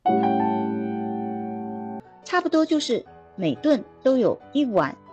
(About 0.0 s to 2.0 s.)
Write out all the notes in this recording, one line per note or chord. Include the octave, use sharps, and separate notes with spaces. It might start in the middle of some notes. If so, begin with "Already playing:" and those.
A2 G3 C#4 E4 F#5
G5
A5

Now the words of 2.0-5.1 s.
差不多就是每顿都有一碗